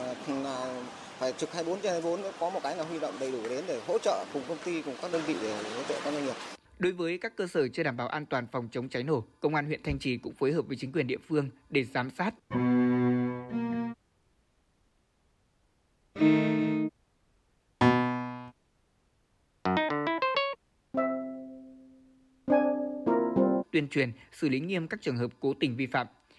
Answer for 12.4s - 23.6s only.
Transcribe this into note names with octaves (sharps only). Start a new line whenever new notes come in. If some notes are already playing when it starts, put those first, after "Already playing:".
B2
A#3
D#3 A3 D#4
B2
F#2
D#4
D3
E4
C5
C#5
C4 E5
C4 D4 G#5
A#3 C4 E4 F4 A#4
G3 C4 F4